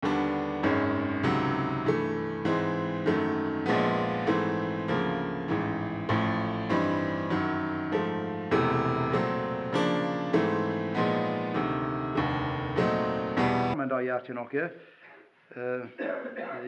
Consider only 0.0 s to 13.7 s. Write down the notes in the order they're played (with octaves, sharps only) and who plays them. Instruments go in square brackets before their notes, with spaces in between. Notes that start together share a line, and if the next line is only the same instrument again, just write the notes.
[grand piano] D#2 D3 G3 B3 D4
G#1 F#2 D#3 G#3 C#4
C#2 C3 D#3 F#3
G2 E3 A3
G#2 E3 G#3 C4
F#2 D#3 F#3 A3
A#1 A#2 F3 G#3 B3
G#2 E3 A3 C4
D2 C#3 F3 A#3
A1 G#2 E3
A1 A2 F3
G2 E3 G3 C4 D#4
F#2 D#3 F#3
G#2 F3 A3
E1 E2 C3 E3 A3
A#2 F#3 A3 C4
C#3 F3 A#3 D4
G#2 E3 A3 C4
A#2 F3 G#3 B3 D#4
D2 C3 D#3
F1 D#2 D3
A#2 F#3 A3 C4 D#4
E2 B2 G3 B3